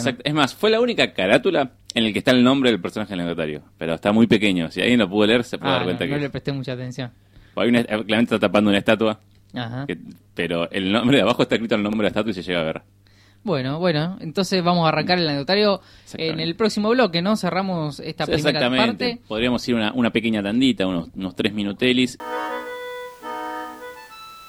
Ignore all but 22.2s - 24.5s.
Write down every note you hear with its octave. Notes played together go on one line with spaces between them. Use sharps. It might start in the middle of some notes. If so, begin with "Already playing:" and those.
Already playing: B3 D#4 A4
B4
C#5
B4
B4
B3 D#4 A4
B4
A5
E6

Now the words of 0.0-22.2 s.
Exacto. Es más, fue la única carátula en la que está el nombre del personaje del anecdotario. Pero está muy pequeño. Si alguien lo pudo leer, se puede Ah, dar no, cuenta no que. le presté mucha atención. Hay una, claramente está tapando una estatua. Ajá. que- pero el nombre de abajo está escrito el nombre de la estatua y se llega a ver. Bueno, bueno, entonces vamos a arrancar el anecdotario en el próximo bloque, ¿no? Cerramos esta Sí, primera Exactamente. parte. Podríamos ir una, una pequeña tandita, unos, unos tres minutelis.